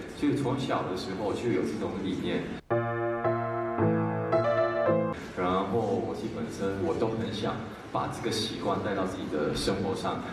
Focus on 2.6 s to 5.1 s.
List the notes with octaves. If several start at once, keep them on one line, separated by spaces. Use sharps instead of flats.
A#2 D5
A#2 E5
A2 E3
A#2 E5
D5
E5
A2 E3 C5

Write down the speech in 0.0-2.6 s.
就从小的时候就有这种理念。